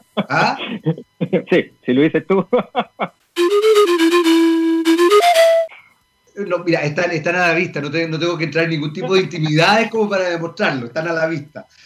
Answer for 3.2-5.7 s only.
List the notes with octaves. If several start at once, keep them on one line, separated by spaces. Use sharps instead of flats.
F4
G#4
A4
G#4
F4
E4
F4
E4
E4
F4
G#4
F5
E5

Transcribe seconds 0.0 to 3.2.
¿ah? Sí, si lo dices tú.